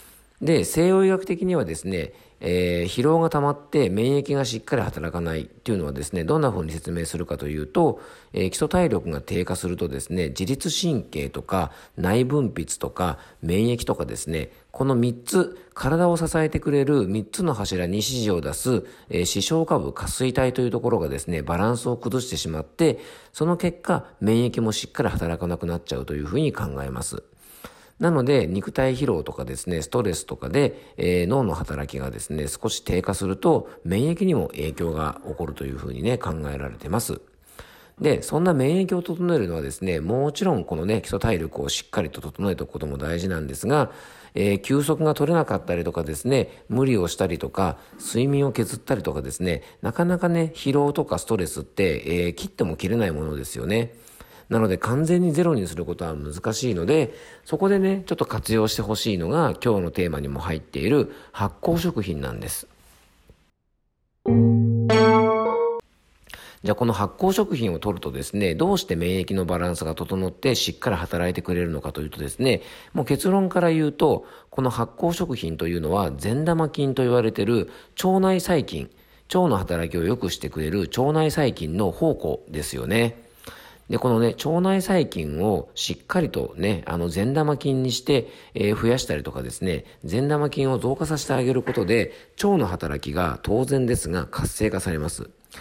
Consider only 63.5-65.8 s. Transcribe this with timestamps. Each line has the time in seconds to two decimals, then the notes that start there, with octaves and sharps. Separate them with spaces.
64.26 A2 A#3 G4
64.90 A3 C#6
65.45 A#4